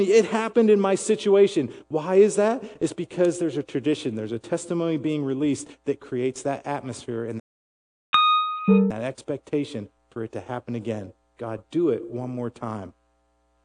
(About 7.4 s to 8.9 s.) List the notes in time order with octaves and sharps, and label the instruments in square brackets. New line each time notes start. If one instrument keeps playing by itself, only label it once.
[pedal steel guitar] D#6
[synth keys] G3 A4 A#4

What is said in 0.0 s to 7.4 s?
It happened in my situation. Why is that? It's because there's a tradition, there's a testimony being released that creates that atmosphere and